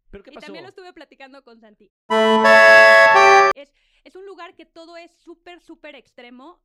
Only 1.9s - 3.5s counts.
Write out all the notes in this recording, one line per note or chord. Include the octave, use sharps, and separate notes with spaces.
A3 B5
C#5 E5 A5
G4 G5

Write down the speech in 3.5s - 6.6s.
Es, es un lugar que todo es súper, súper extremo.